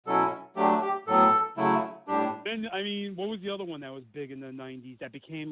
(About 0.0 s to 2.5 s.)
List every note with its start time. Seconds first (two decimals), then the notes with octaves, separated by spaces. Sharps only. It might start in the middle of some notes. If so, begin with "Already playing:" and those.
0.06 B2 F#3 C#4 E4 A4
0.56 F#3 A3 D4 G4
0.81 G4
1.07 A2 F#3 B3 A4
1.57 C#3 F#3 A3 E4
2.07 A2 G3 D4 G4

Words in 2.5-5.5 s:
then, I mean, what was the other one that was big in the '90s that became